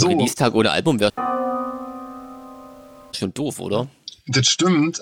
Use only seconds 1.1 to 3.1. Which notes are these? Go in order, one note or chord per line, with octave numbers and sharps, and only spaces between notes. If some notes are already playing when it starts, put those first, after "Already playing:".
B3 C4 D5 D#5